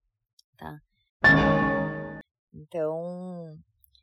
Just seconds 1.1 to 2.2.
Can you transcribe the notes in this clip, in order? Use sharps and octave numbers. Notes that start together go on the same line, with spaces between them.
D#3 G#3 C#4 A6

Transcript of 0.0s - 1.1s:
Tá?